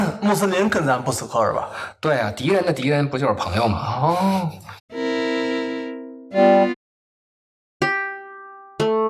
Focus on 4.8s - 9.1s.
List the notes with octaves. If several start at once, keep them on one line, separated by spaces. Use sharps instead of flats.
C4 E4 A#4
G3 B3 F4
G4
A3